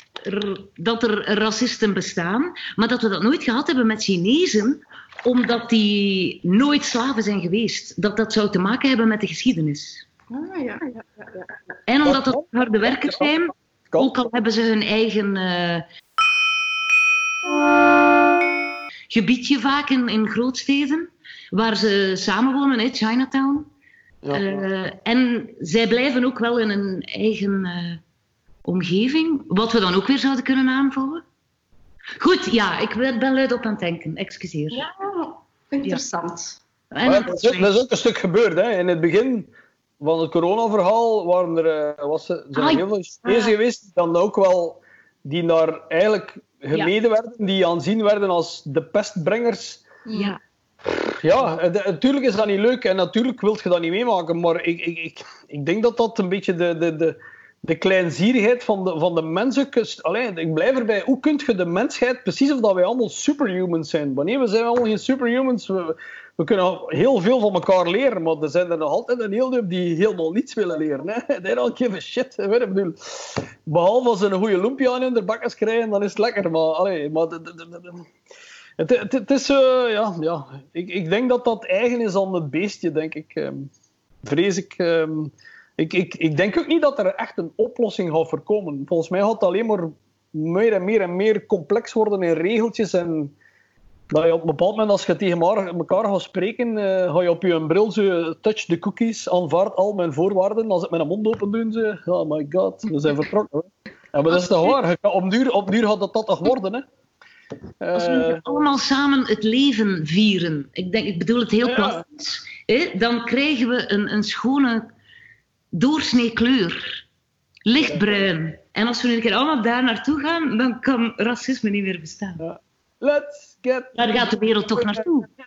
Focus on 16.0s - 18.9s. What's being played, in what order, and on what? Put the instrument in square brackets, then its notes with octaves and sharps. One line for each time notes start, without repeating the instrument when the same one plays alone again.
[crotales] E6 D#7
D#7
[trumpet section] D4 F4
[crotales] C#7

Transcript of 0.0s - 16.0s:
r- dat er racisten bestaan, maar dat we dat nooit gehad hebben met Chinezen, omdat die nooit slaven zijn geweest. Dat dat zou te maken hebben met de geschiedenis. Ah, ja, ja, ja, ja. En omdat het harde werkers zijn, ook al hebben ze hun eigen eh,